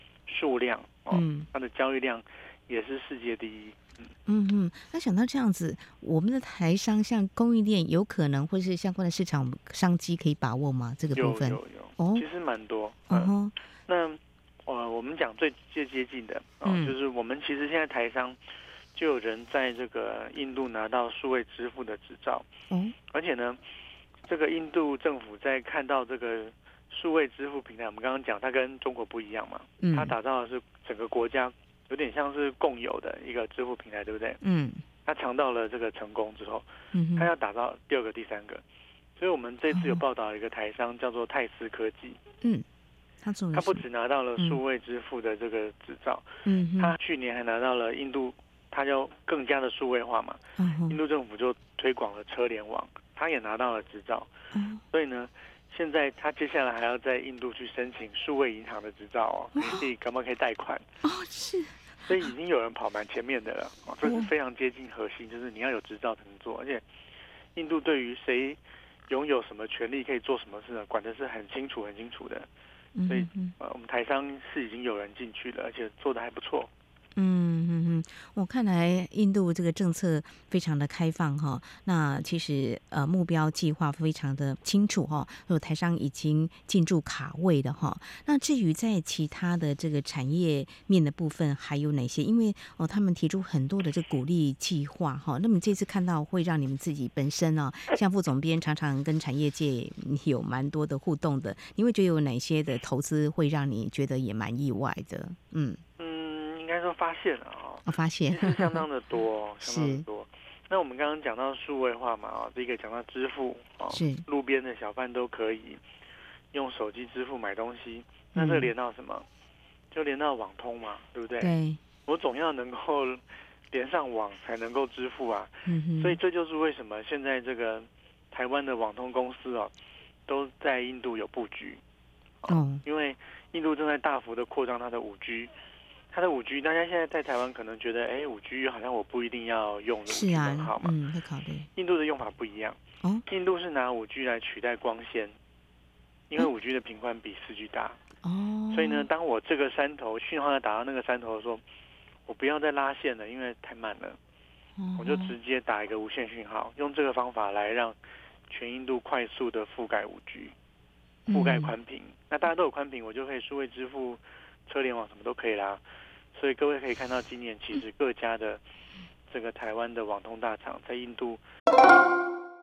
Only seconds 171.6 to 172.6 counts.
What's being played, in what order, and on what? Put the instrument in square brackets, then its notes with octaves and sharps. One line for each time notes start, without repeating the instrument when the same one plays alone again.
[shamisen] E5
C5
G5
F#4
F4